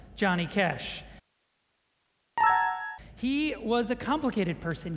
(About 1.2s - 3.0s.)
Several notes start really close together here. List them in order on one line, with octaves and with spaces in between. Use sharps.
A#5 A5 E6 G#6 F#5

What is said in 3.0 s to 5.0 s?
He was a complicated person.